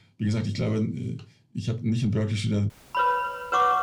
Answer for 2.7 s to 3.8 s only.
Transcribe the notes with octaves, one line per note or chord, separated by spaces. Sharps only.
B4 C#5 B5
B4 C#5 F#5 C#6 D6